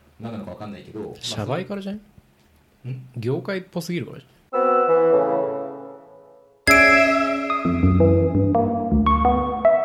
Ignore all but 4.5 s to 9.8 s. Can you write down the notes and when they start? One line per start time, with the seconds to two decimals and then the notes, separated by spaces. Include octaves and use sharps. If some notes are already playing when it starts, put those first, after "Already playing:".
4.53 B3 C4 F#4 F#5 E6
4.88 E3
5.12 A2 C#3
6.67 C#4 G#4 D5 E5 E6 G#6 C7 D7
7.50 D#6
7.65 F2
7.83 F#2
8.00 E3
8.35 G2
8.55 A#3
8.92 D2
9.06 C#6
9.25 B3
9.65 E5